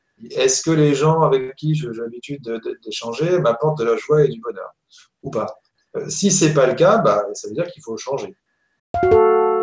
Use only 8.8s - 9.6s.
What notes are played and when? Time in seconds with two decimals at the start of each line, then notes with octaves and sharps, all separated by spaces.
8.94 F5
9.03 F#4
9.11 A4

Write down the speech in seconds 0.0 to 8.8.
Est-ce que les gens avec qui j'ai l'habitude d'échanger m'apportent de la joie et du bonheur? Ou pas? Euh, Si ce n'est pas le cas, bah, ça veut dire qu'il faut changer.